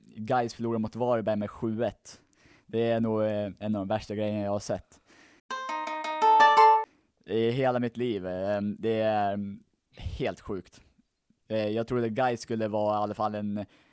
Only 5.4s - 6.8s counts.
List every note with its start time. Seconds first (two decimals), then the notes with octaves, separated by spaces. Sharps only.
5.50 C5
5.69 D#4
5.87 D#4
6.04 D#4
6.22 A4
6.40 D5 A5
6.57 A4 C6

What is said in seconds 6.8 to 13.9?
i hela mitt liv. Ehm, det är helt sjukt. Eh, jag trodde Guys skulle vara i alla fall en